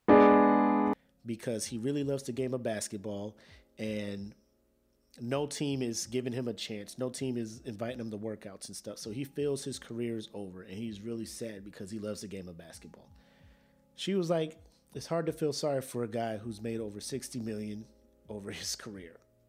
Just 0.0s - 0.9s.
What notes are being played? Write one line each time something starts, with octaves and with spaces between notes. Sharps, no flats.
G#3 B3 D4 G#4